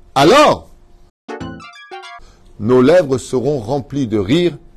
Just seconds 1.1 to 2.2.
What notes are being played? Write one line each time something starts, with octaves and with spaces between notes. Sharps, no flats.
A#3 D4 F#4 G#4 A4
G1 E2 A2 E3 C4 F#6
F5 D6 E6
D6 G#6
F#4 F5 G5
F5 B5 C#6 D6 G#6 C7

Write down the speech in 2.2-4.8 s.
nos lèvres seront remplies de rire